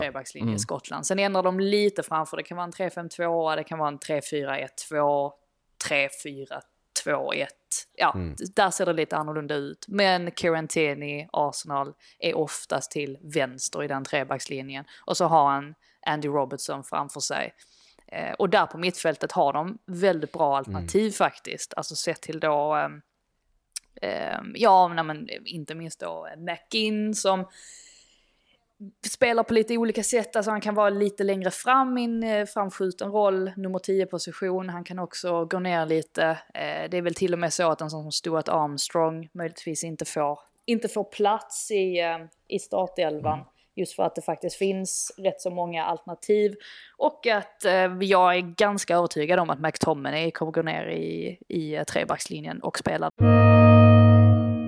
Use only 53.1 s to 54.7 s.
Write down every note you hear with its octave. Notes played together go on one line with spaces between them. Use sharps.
G#2 A#3 D#5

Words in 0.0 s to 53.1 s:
trebackslinje mm. i Skottland. Sen ändrar de lite framför, det kan vara en 3-5-2, det kan vara en 3-4-1-2, 3-4 2-1. Ja, mm. där ser det lite annorlunda ut. Men Tierney, Arsenal, är oftast till vänster i den trebackslinjen. Och så har han Andy Robertson framför sig. Eh, och där på mittfältet har de väldigt bra alternativ mm. faktiskt. Alltså sett till då, eh, eh, ja, men, inte minst då McInn som spelar på lite olika sätt. Alltså han kan vara lite längre fram i en eh, framskjuten roll, nummer 10-position. Han kan också gå ner lite. Eh, det är väl till och med så att en sån som Stuart Armstrong möjligtvis inte får, inte får plats i, eh, i startelvan. Mm. Just för att det faktiskt finns rätt så många alternativ. Och att jag är ganska övertygad om att McTominay kommer gå ner i, i trebackslinjen och spela